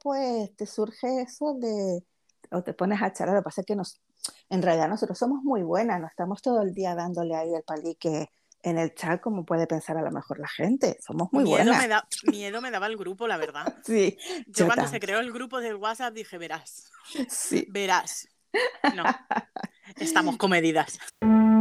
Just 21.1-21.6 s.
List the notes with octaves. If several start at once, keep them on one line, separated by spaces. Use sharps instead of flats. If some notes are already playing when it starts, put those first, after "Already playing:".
A3